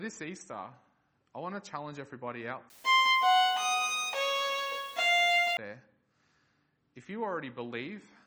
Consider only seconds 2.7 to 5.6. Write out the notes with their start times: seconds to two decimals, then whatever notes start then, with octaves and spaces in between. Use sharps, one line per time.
2.85 C6
3.22 F#5
3.58 D#6
4.15 C#5
4.97 F5